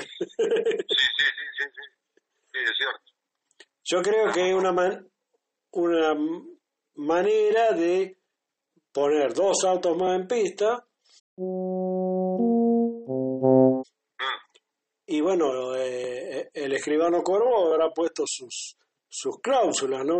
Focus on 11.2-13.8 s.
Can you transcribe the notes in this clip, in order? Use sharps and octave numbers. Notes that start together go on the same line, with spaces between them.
F#3
A#3
C3
C3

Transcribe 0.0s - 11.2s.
sí, sí, sí, sí, sí, es cierto. Yo creo que es una, una manera de poner dos autos más en pista